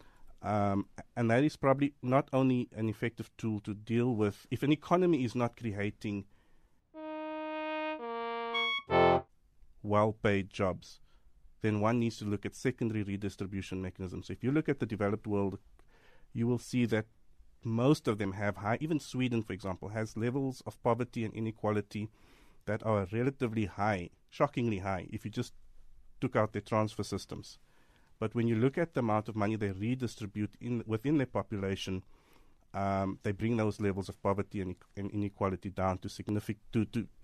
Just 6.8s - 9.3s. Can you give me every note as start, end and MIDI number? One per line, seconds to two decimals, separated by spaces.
6.96 7.94 63
8.00 8.66 58
8.54 8.78 85
8.90 9.16 41
8.90 9.16 48
8.90 9.14 69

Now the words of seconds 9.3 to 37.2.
well paid jobs, then one needs to look at secondary redistribution mechanisms. So if you look at the developed world, you will see that most of them have high, even Sweden, for example, has levels of poverty and inequality that are relatively high, shockingly high, if you just took out their transfer systems. But when you look at the amount of money they redistribute in, within their population, um, they bring those levels of poverty and, and inequality down to, signific- to, to,